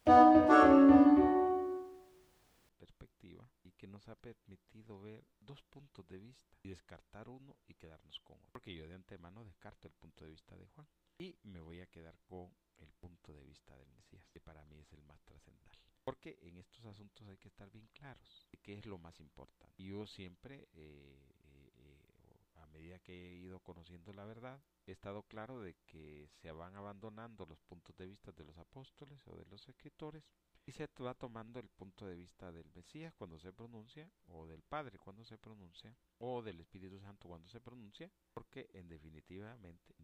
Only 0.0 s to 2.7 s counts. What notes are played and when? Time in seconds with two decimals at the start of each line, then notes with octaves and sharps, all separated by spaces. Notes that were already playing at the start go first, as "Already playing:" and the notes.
0.07 B3 D#4
0.35 D#4
0.48 D4 F#4 A4 C#5
0.62 C#4
0.89 B3 D4
1.16 F#4